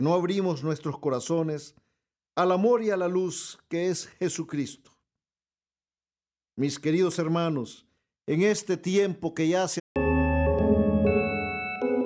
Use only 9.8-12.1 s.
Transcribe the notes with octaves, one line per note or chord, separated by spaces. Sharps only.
D#2 C4 G#4 C#5 A5
E2 G2 G#3 A3 G#4 C#5
F#5 E6
B3 C4 G#4 B4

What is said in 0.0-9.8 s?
no abrimos nuestros corazones al amor y a la luz que es Jesucristo. Mis queridos hermanos, en este tiempo que ya se